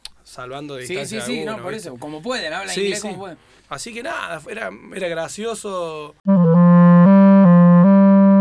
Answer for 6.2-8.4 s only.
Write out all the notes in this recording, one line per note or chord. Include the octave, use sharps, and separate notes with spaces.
G3
F3
E3
F3
G3
F3
G3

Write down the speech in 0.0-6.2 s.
Salvando de sí, sí, distancia sí, no, por ¿viste? eso. Como pueden, hablan Sí, inglés sí. como pueden. Así que nada, era, era gracioso.